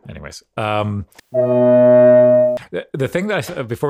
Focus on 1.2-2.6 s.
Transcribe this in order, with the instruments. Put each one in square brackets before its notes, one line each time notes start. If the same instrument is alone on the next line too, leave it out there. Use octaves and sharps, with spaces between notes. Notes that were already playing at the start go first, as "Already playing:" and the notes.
[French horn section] B2 D#5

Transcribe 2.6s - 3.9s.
the, the thing that I, before